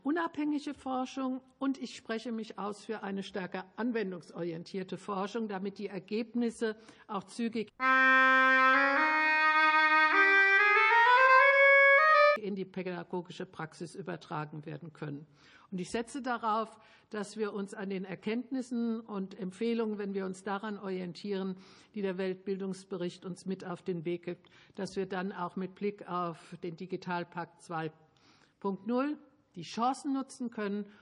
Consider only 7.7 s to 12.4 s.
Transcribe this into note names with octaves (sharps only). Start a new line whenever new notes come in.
C4
C#4
D#4
G4
G#4
A4
A#4
B4
C5
C5
C#5
C#5
D#5
D5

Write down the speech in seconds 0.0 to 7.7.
unabhängige Forschung und ich spreche mich aus für eine stärker anwendungsorientierte Forschung, damit die Ergebnisse auch zügig